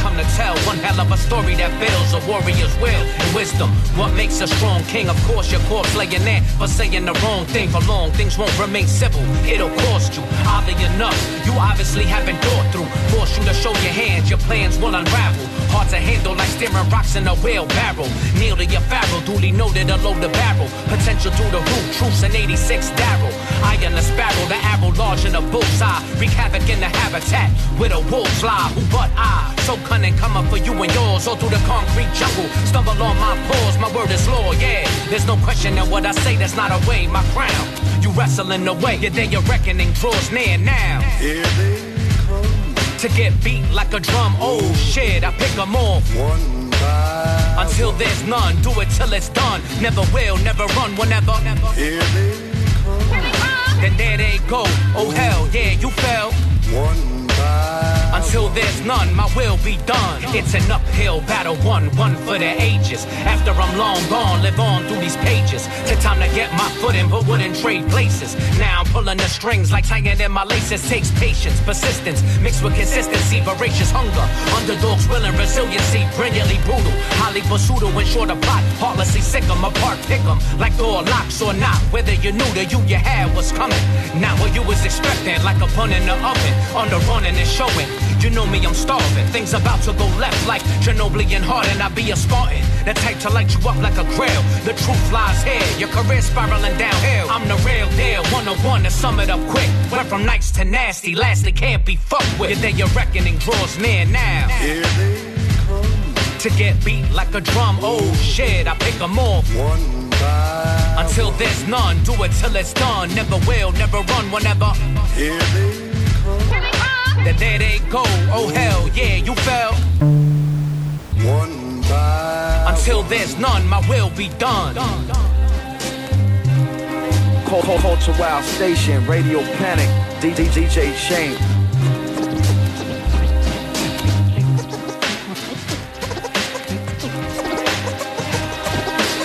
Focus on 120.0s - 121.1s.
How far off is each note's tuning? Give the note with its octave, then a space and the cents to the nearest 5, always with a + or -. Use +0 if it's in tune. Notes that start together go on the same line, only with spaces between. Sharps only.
D3 +10